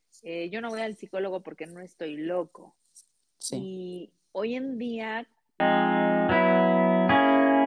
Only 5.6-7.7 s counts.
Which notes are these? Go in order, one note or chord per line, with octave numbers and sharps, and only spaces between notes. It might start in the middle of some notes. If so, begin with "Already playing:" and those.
Already playing: F3 G#3 C4 D#4
F#3 B3 E4
A#3 C#4 E4 G#4